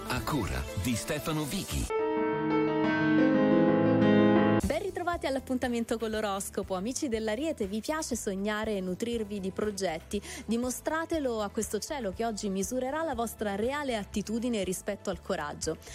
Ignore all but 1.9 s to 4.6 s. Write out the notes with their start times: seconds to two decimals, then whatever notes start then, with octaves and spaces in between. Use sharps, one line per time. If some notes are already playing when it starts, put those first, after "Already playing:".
Already playing: A4
1.99 D#4
2.17 A3
2.33 D#3
2.50 A4
2.67 D#4
2.84 A3
3.01 D#3
3.18 C4
3.34 G#3
3.51 E3
3.68 A2
3.86 C4
4.02 G#3
4.19 E3
4.36 A2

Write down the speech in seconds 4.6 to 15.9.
Ben ritrovati all'appuntamento con l'oroscopo. Amici dell'Ariete, vi piace sognare e nutrirvi di progetti? Dimostratelo a questo cielo che oggi misurerà la vostra reale attitudine rispetto al coraggio.